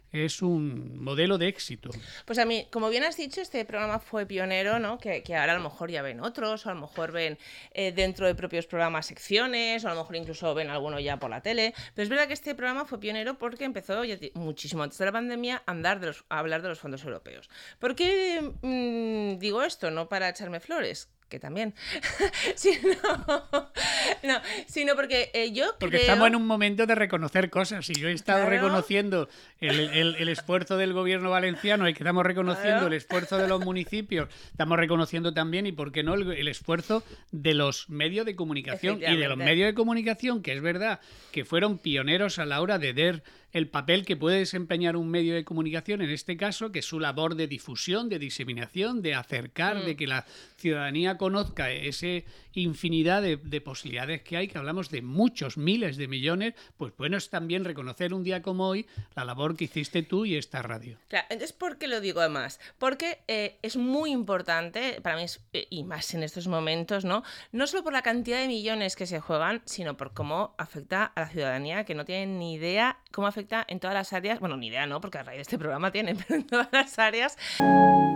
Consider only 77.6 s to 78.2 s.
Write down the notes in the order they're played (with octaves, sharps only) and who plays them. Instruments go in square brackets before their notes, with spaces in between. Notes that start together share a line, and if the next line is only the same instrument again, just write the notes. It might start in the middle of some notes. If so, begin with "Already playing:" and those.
Already playing: [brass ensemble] F#2 D#3 A3 C#4 G#5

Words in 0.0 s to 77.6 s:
es un modelo de éxito. Pues a mí, como bien has dicho, este programa fue pionero, ¿no? Que, ahora a lo mejor ya ven otros, o a lo mejor ven eh, dentro de propios programas secciones, o a lo mejor incluso ven alguno ya por la tele. Pero es verdad que este programa fue pionero porque empezó muchísimo antes de la pandemia a, andar de a hablar de los fondos europeos. ¿Por qué mm, digo esto? No para echarme flores, que también, sino, no, sino porque eh, yo Porque estamos en un momento de reconocer cosas. Y yo he estado reconociendo el, esfuerzo del gobierno valenciano y que estamos reconociendo el esfuerzo de los municipios, estamos reconociendo también, y por qué no, el, esfuerzo de los medios de comunicación y de los medios de comunicación, que es verdad que fueron pioneros a la hora de dar el papel que puede desempeñar un medio de comunicación, en este caso, que es su labor de difusión, de diseminación, de acercar, de mm. que la ciudadanía conozca ese infinidad de, posibilidades que hay, que hablamos de muchos miles de millones, pues bueno es también reconocer un día como hoy la labor que hiciste tú y esta radio. Claro, entonces, ¿por qué lo digo además? Porque eh, es muy importante, para mí, eh, y más en estos momentos, ¿no? No solo por la cantidad de millones que se juegan, sino por cómo afecta a la ciudadanía, que no tiene ni idea cómo afecta en todas las áreas, bueno, ni idea, ¿no? Porque a raíz de este programa tiene, pero en todas las áreas